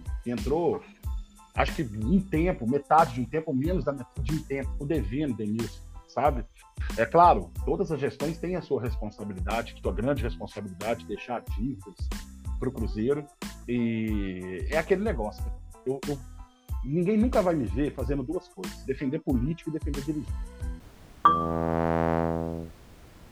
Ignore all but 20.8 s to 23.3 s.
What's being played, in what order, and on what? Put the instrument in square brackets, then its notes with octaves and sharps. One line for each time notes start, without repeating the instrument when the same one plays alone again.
[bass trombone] E2 [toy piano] D6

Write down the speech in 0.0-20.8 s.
que entrou acho que um tempo, metade de um tempo, menos da metade de um tempo, o devendo, Denilson, sabe? É claro, todas as gestões têm a sua responsabilidade, a sua grande responsabilidade, deixar dívidas para o Cruzeiro. E é aquele negócio. Eu, eu, ninguém nunca vai me ver fazendo duas coisas: defender político e defender dirigente.